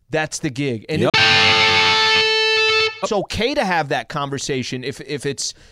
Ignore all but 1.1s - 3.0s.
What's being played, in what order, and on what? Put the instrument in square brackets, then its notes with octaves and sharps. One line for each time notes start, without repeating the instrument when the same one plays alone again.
[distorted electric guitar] A4 G5